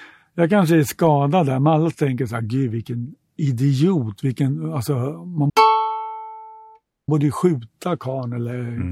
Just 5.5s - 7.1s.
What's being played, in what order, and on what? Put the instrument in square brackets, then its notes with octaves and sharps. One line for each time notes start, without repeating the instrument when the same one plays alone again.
[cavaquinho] A4 C#6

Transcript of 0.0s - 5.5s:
Jag kanske är skadad där, men alla tänker så här, gud vilken idiot, vilken, alltså, man